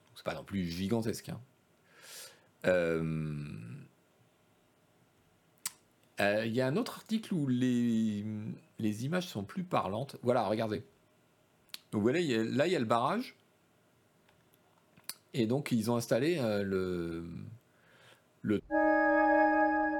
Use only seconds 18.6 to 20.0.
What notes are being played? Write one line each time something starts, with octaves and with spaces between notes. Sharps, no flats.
D#4 D5 G#5 G#6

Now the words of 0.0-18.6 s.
C'est pas non plus gigantesque. Hein. Euh, euh, il y a un autre article où les, les, images sont plus parlantes. Voilà, regardez. Donc voilà, là, il y a le barrage. Et donc, ils ont installé le, le